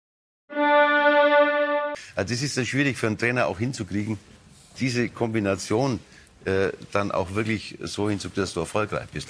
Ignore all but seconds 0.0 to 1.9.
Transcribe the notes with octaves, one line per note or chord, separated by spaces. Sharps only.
D4